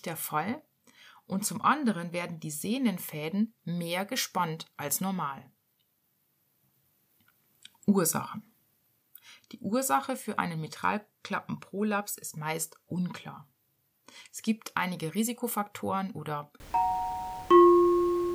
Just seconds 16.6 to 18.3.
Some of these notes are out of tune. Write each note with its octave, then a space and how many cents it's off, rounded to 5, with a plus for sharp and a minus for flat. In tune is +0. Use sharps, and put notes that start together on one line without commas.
F#5 +0 A#5 +0
F4 +0 C#6 -35